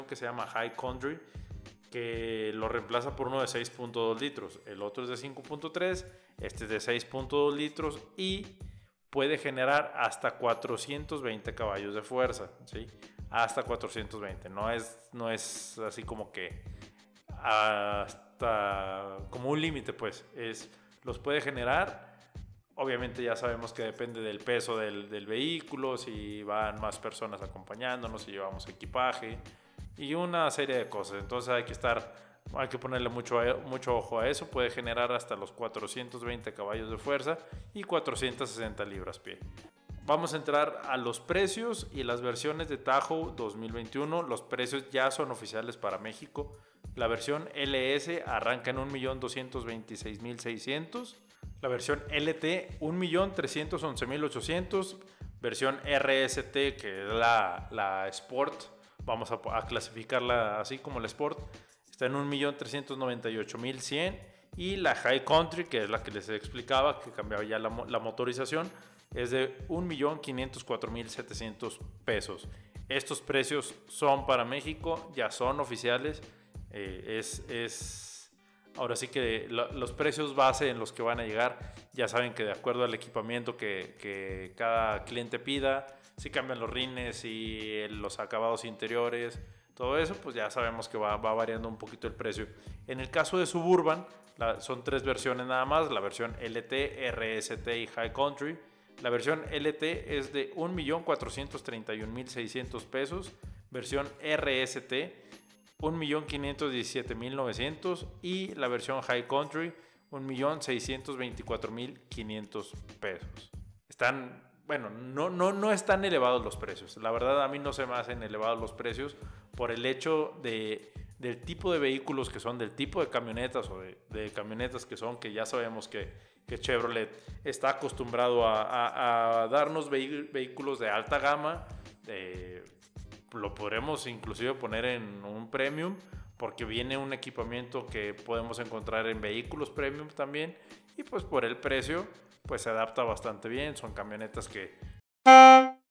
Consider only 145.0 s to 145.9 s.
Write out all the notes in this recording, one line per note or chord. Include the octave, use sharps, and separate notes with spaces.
C4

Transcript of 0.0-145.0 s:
que se llama High Country que lo reemplaza por uno de 6.2 litros. El otro es de 5.3, este es de 6.2 litros y puede generar hasta 420 caballos de fuerza, ¿sí? Hasta 420, no es, no es así como que hasta como un límite, pues, es, los puede generar. Obviamente ya sabemos que depende del peso del, del vehículo, si van más personas acompañándonos, si llevamos equipaje y una serie de cosas. Entonces hay que estar hay que ponerle mucho, mucho ojo a eso. Puede generar hasta los 420 caballos de fuerza y 460 libras pie. Vamos a entrar a los precios y las versiones de Tahoe 2021. Los precios ya son oficiales para México. La versión LS arranca en 1.226.600. La versión LT 1.311.800. Versión RST que es la, la Sport. Vamos a, clasificarla así como la Sport está en 1.398.100 y la High Country, que es la que les explicaba, que cambiaba ya la, motorización, es de 1.504.700 pesos. Estos precios son para México, ya son oficiales. Eh, es, es, ahora sí que los precios base en los que van a llegar, ya saben que de acuerdo al equipamiento que cada cliente pida, si cambian los rines y los acabados interiores, todo eso, pues ya sabemos que va, variando un poquito el precio. En el caso de Suburban, son tres versiones nada más, la versión LT, RST y High Country. La versión LT es de 1.431.600 pesos, versión RST 1.517.900 y la versión High Country 1.624.500 pesos. Están bueno, no, no, no están elevados los precios. La verdad a mí no se me hacen elevados los precios por el hecho de, del tipo de vehículos que son, del tipo de camionetas o de, camionetas que son, que ya sabemos que, que Chevrolet está acostumbrado a, darnos vehículos de alta gama. lo podremos inclusive poner en un premium porque viene un equipamiento que podemos encontrar en vehículos premium también y pues por el precio pues se adapta bastante bien, son camionetas que,